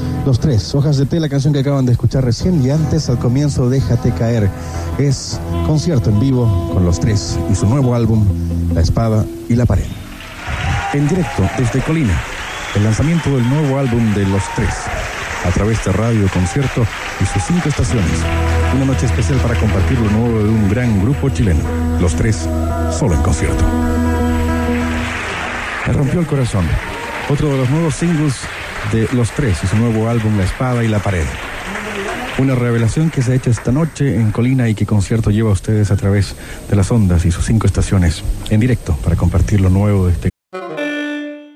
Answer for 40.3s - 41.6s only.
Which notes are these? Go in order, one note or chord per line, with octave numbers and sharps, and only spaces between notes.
F#3
F4
D#3
D4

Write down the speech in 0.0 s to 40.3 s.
los tres, Hojas de Té, la canción que acaban de escuchar recién y antes al comienzo Déjate caer. Es concierto en vivo con los tres y su nuevo álbum, La Espada y la Pared. En directo desde Colina, el lanzamiento del nuevo álbum de los tres, a través de radio, concierto y sus cinco estaciones. Una noche especial para compartir lo nuevo de un gran grupo chileno, los tres, solo en concierto. Me rompió el corazón. Otro de los nuevos singles de Los Tres y su nuevo álbum La Espada y la Pared. Una revelación que se ha hecho esta noche en Colina y que concierto lleva a ustedes a través de las ondas y sus cinco estaciones en directo para compartir lo nuevo de este